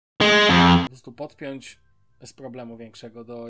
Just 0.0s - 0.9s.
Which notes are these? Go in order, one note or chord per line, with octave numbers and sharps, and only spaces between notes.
G#3
F2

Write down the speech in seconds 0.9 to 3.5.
prostu podpiąć bez problemu większego do